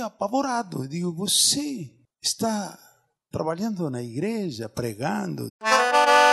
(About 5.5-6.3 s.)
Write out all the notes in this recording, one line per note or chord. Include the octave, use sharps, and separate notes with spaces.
A3
C4
B3
B3 D4
B3 D4